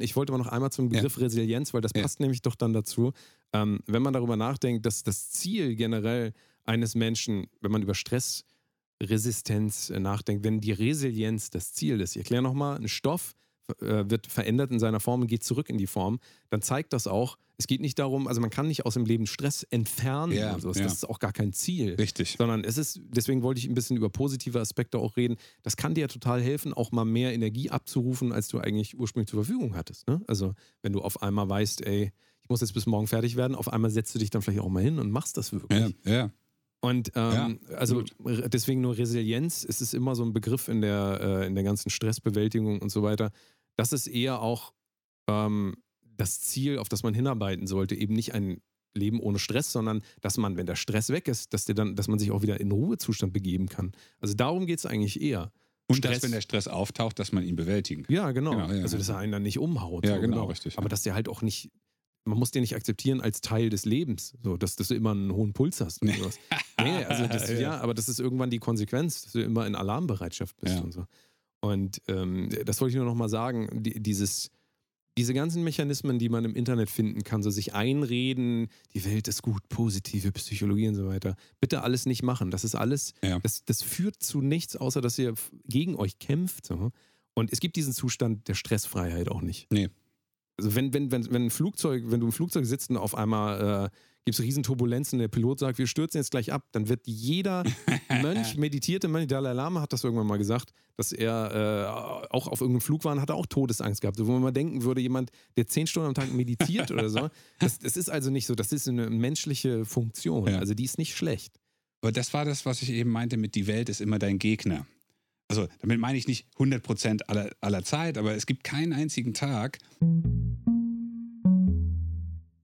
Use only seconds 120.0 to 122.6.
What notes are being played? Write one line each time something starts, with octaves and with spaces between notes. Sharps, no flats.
E3
A#1
A#3
F#3
E2